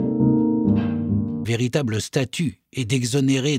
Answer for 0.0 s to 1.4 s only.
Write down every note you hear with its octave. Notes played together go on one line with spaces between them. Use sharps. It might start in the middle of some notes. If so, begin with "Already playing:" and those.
Already playing: C3 G3 A#3 D#4 A4
C3 G3 A#3 D#4 A4
G2 D#3 G3 A#3
G2 D#3 G3 A#3